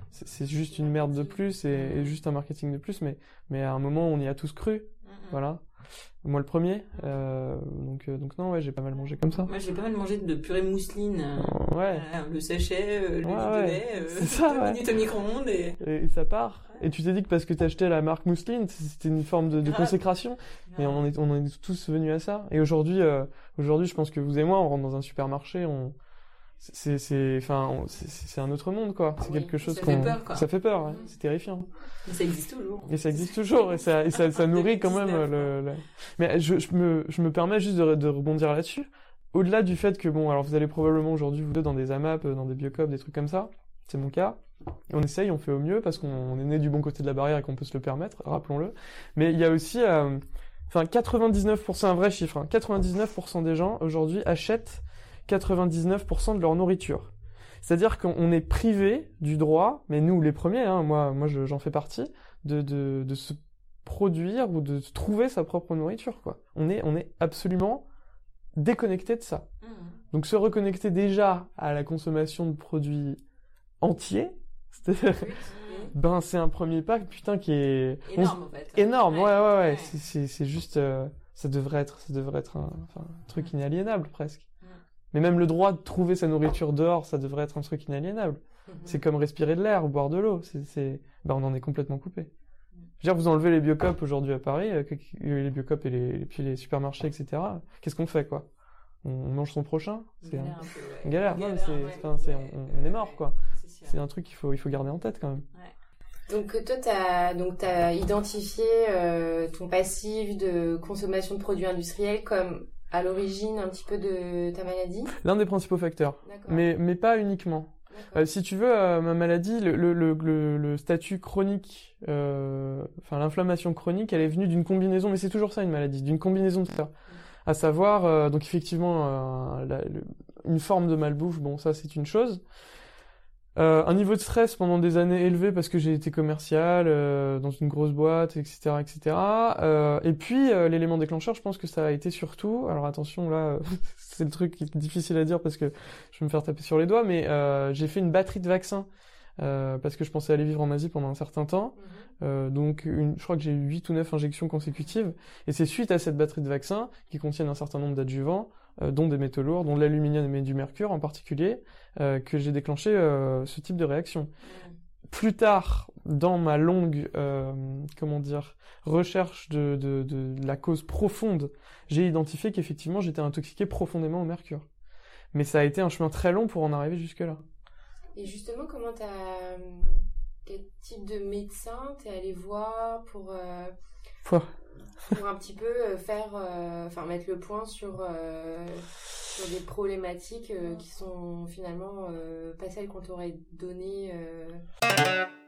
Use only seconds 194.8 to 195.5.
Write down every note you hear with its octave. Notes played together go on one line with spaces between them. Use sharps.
A#3
G3
D3
F#3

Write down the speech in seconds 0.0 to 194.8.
c'est juste une merde de plus et, et juste un marketing de plus. Mais mais à un moment on y a tous cru, Voilà. Moi le premier, euh, donc euh, donc non ouais j'ai pas mal mangé comme ça. Moi, j'ai pas mal mangé de purée mousseline. euh, Ouais. voilà, le sachet, euh, le Ouais, ouais. lait, euh, ça, deux ouais. minutes au micro-ondes et... Et, et ça part. Et tu t'es dit que parce que t'achetais la marque Mousseline, c'était une forme de, de consécration. Et on est, on est tous venus à ça. Et aujourd'hui, euh, aujourd'hui, je pense que vous et moi, on rentre dans un supermarché, on, c'est, c'est, enfin, c'est, un autre monde, quoi. C'est Oui, quelque chose ça fait qu'on, peur, quoi. ça fait peur, ouais. Mhm. C'est terrifiant. Mais ça existe toujours. Et ça existe toujours, et ça, et ça, ça nourrit quand même 2019, le, le- Mais je, je me, je me permets juste de, de rebondir là-dessus. Au-delà du fait que bon, alors vous allez probablement aujourd'hui vous deux dans des AMAP, dans des biocop, des trucs comme ça. C'est mon cas. Et on essaye, on fait au mieux parce qu'on on est né du bon côté de la barrière et qu'on peut se le permettre, rappelons-le. Mais il y a aussi, euh, enfin 99%, un vrai chiffre, hein, 99% des gens aujourd'hui achètent 99% de leur nourriture. C'est-à-dire qu'on est privé du droit, mais nous les premiers, hein, moi, moi je- j'en fais partie, de, de, de se produire ou de trouver sa propre nourriture. Quoi. On est, on est absolument déconnecté de ça. Mm. Donc se reconnecter déjà à la consommation de produits entier, c'est-à-dire, ben c'est un premier pas, putain, qui est énorme en fait. énorme, ouais, ouais, ouais. Ouais. C'est, c'est, c'est juste, euh, ça devrait être, ça devrait être un, enfin, un truc inaliénable presque. Mais même le droit de trouver sa nourriture dehors, ça devrait être un truc inaliénable. Mhm. C'est comme respirer de l'air ou boire de l'eau. C'est, ben on en est complètement coupé. Je veux dire, vous enlevez les biocopes aujourd'hui à Paris, euh, que- les biocopes et les, puis les supermarchés, etc. Qu'est-ce qu'on fait, quoi? On, mange son prochain? C'est un- Galère peu, ouais. Non, c'est, ouais. c'est, enfin, c'est- on, on est mort, quoi. C'est un truc qu'il faut, il faut garder en tête quand même. Donc toi t'as donc t'as identifié euh, ton passif de consommation de produits industriels comme à l'origine un petit peu de ta maladie. L'un des principaux facteurs, mais mais pas uniquement. Euh, si tu veux, euh, ma maladie, le, le, le, le- le statut chronique, euh, enfin l'inflammation chronique, elle est venue d'une combinaison, mais c'est toujours ça une maladie, d'une combinaison de facteurs. À savoir, euh, donc effectivement, la- une forme de malbouffe, bon ça c'est une chose. Euh, un niveau de stress pendant des années élevé parce que j'ai été commercial euh, dans une grosse boîte, etc., etc. Euh, et puis l'élément déclencheur, je pense que ça a été surtout. Alors attention là, c'est le truc qui est difficile à dire parce que je vais me faire taper sur les doigts, mais j'ai fait une batterie de vaccins euh, parce que je pensais aller vivre en Asie pendant un certain temps. Mhm. Euh, donc une, je crois que j'ai eu 8 ou 9 injections consécutives et c'est suite à cette batterie de vaccins qui contiennent un certain nombre d'adjuvants, euh, dont des métaux lourds, dont de l'aluminium et du mercure en particulier, euh, que j'ai déclenché euh, ce type de réaction. Plus tard, dans ma longue, euh, comment dire, recherche de, de, de la cause profonde, j'ai identifié qu'effectivement j'étais intoxiqué profondément au mercure. Mais ça a été un chemin très long pour en arriver jusque-là. Et justement comment t'as quel type de médecin t'es allé voir pour euh, pour un petit peu euh, faire euh, enfin mettre le point sur euh, sur des problématiques euh, qui sont finalement euh, pas celles qu'on t'aurait données euh,